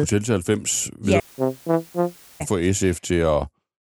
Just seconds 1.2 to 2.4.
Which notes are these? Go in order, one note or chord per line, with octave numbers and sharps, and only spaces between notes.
C3
E3
F3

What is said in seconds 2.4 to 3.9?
at få SF til at